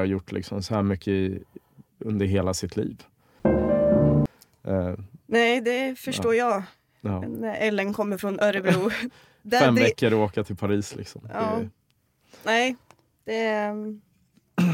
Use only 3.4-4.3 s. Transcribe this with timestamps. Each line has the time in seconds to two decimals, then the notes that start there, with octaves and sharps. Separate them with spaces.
3.45 D#2 D#3 G#3 C5
3.69 D5
3.92 D#2 D3 G#3